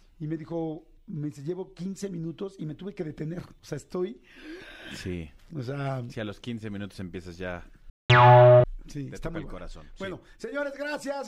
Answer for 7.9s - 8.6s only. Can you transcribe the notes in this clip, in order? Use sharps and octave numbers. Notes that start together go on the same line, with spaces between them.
B2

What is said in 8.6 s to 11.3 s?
Sí, te está toca muy el bueno. corazón. sí. Bueno, señores, gracias.